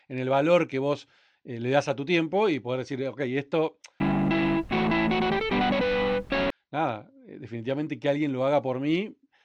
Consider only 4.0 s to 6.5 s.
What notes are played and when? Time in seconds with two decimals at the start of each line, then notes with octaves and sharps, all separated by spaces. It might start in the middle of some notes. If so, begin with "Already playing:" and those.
Already playing: D3 G3 C#4 E4
4.31 E4
4.71 A2 E3 A3 F#4
4.91 E4
5.11 F#4
5.22 F#4
5.32 G4
5.41 A4
5.51 B2 G3 B3 D4 G4
5.61 F#5
5.72 C#5
5.81 B4
6.32 B2 F#3 A3 C#4 C#5